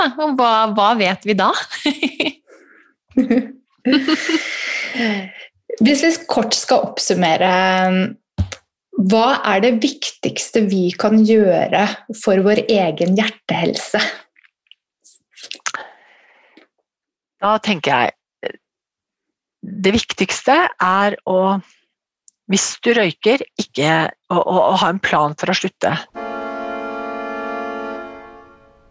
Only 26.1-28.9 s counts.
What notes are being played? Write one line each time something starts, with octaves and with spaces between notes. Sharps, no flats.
A3 A#3 C#4 F4